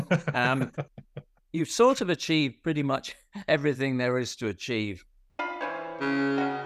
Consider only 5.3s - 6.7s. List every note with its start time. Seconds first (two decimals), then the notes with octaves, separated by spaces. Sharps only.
5.39 F4 F5 B5
5.61 E3 C5 C#5
6.00 C#3
6.38 C#4 F#4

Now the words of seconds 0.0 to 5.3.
Um, you've sort of achieved pretty much everything there is to achieve